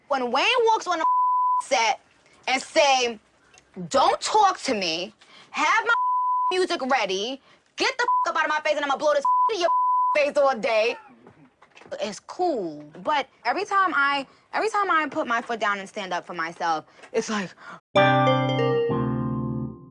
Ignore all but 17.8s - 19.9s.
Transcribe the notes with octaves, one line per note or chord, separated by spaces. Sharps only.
C3 G3 D4 G4 D5
C5
C5
A#4
D2 C3 F3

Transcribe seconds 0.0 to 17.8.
When Wayne walks on a set and say, don't talk to me, have my music ready, get the up out of my face and I'm gonna blow this in your face all day. It's cool, but every time I every time I put my foot down and stand up for myself, it's like,